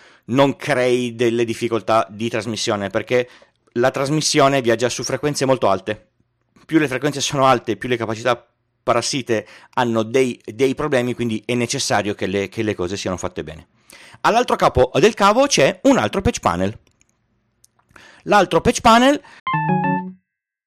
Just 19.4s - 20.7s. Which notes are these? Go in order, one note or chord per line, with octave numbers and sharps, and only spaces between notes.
C6
D#3 A5
F#3 G#5
C#4 A5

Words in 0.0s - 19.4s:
non crei delle difficoltà di trasmissione perché la trasmissione viaggia su frequenze molto alte. Più le frequenze sono alte, più le capacità parassite hanno dei, dei problemi, quindi è necessario che le, che le cose siano fatte bene. All'altro capo del cavo c'è un altro patch panel. L'altro patch panel